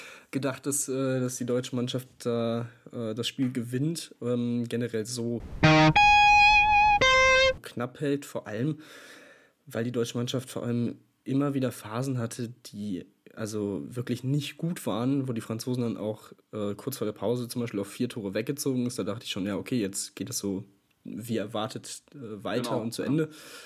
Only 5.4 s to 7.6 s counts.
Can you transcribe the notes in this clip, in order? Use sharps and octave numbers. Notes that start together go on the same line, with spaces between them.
D#3
G#5
C5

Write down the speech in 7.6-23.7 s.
knapp hält, vor allem, weil die deutsche Mannschaft vor allem immer wieder Phasen hatte, die also wirklich nicht gut waren, wo die Franzosen dann auch äh, kurz vor der Pause zum Beispiel auf vier Tore weggezogen ist. Da dachte ich schon, ja, okay, jetzt geht es so wie erwartet äh, weiter genau. und zu Ende.